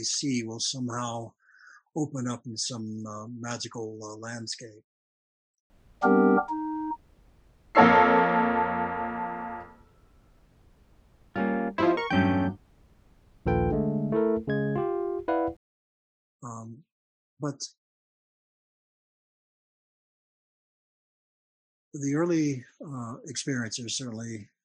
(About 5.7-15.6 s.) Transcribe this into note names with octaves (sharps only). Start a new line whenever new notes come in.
G3 B3 C4 D4 G4 A#4
D#4
F2 A#3 A4 C#5 E6 C7
G3 A#3 C#4 F4 A#4
F3 B3 E4 G4 C5 D#5
A#4 C#6
E2 G2 F#3 A3 C#4 G5 G6
A#1 D#2 F4 A4 B4 G5
D3 G#3 A3
A3 E4 A4 A#4
C#3 G#3 G#6
F4 G4
E4 B4 D5 F5 F#5